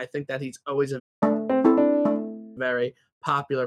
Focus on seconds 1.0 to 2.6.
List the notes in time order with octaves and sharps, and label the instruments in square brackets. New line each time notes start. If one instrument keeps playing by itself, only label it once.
[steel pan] A3 [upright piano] D4
[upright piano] C4
[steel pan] C4 E4 A4
[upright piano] D4
[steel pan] A3